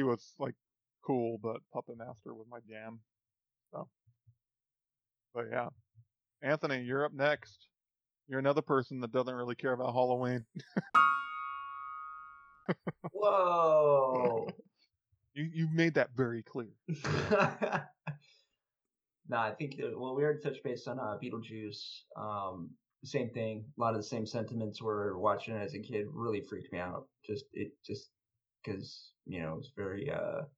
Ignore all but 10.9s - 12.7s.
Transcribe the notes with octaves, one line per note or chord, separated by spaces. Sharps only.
C#6 D#6 F6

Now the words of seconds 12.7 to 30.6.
Whoa. You you made that very clear. no, I think that, well, we already touched base on uh, Beetlejuice. Um, same thing. A lot of the same sentiments were watching it as a kid really freaked me out. Just it just because you know it was very uh,